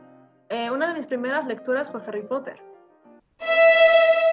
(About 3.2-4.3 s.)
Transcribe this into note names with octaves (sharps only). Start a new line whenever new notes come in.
E5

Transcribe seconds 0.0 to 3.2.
eh, una de mis primeras lecturas fue Harry Potter.